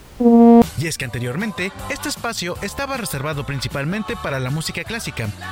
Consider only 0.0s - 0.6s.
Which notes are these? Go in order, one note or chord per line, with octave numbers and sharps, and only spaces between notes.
A#3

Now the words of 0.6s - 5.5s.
Y es que anteriormente, este espacio estaba reservado principalmente para la música clásica.